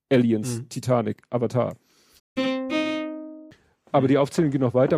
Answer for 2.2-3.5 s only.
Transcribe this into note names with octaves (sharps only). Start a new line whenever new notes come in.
C4
D#4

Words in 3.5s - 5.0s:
Aber die Aufzählung geht noch weiter.